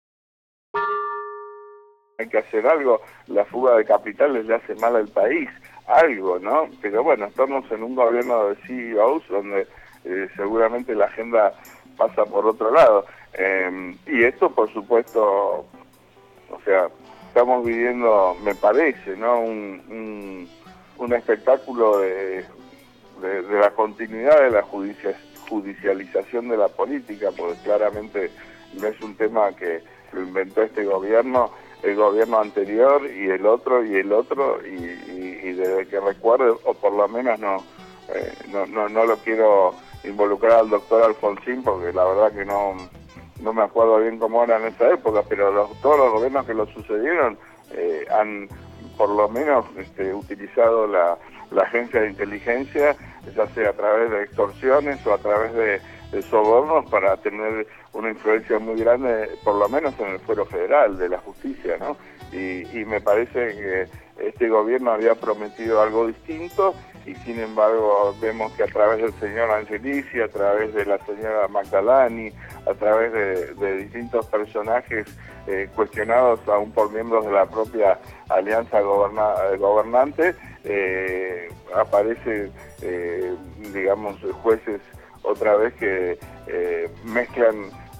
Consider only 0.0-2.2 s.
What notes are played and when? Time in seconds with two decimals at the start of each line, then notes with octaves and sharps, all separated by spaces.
0.74 G#4 A#5 D6 F6 A6